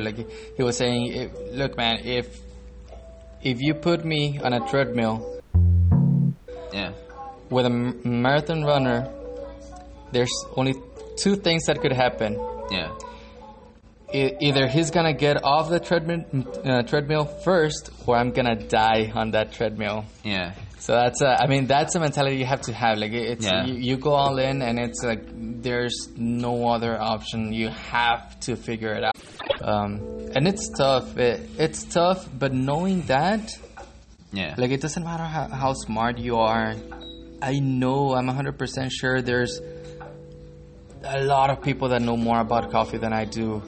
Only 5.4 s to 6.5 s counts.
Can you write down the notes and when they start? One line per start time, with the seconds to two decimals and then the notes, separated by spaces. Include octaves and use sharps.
5.55 F2
5.91 C#3 F3 A#3